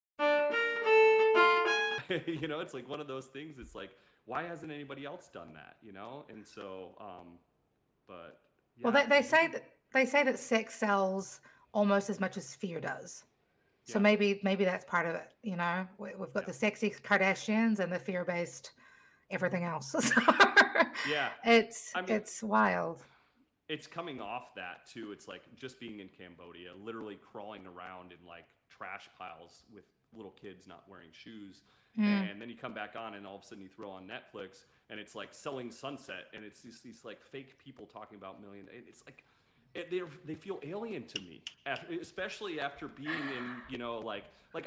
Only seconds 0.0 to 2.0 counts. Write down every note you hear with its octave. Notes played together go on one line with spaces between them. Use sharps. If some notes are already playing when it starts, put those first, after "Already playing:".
D4
A#4
A4
F4
G#5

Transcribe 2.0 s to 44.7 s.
you know, it's like one of those things. It's like why hasn't anybody else done that? You know, and so, um, but Well, they, they say that they say that sex sells almost as much as fear does. So Yeah. maybe maybe that's part of it. You know, we, we've got Yeah. the sexy Kardashians and the fear-based everything else. So Yeah. it's I mean- it's wild. it's coming off that too. It's like just being in Cambodia, literally crawling around in like trash piles with little kids not wearing shoes. Hmm. And then you come back on, and all of a sudden you throw on Netflix, and it's like selling sunset, and it's these, these like fake people talking about million. it- It's like they they feel alien to me, after, especially after being in you know like like